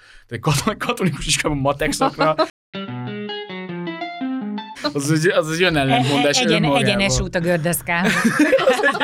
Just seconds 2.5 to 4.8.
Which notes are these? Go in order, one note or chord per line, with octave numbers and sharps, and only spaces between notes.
G3
B2
G#3
G#4
F#3
F3
E4
F5
C4
G#3
A5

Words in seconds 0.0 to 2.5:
Tehát katolikus iskolában matek szakra,